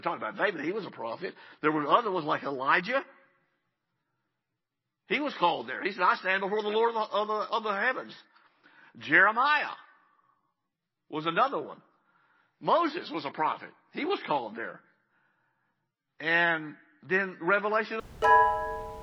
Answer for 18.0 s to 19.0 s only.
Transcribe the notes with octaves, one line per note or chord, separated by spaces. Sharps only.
A4 D#5 G#5 B5 G#6